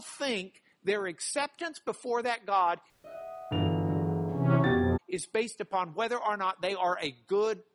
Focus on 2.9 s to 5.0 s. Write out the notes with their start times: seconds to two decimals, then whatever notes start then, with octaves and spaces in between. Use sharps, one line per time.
3.04 D#5 E5 F#5
3.51 G1 E3 F#4 F7
3.86 G#2 D3 F#3
4.31 C3 E3 C#4
4.64 F2 B2 F4 G4 G#6 A6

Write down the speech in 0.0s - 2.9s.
think their acceptance before that God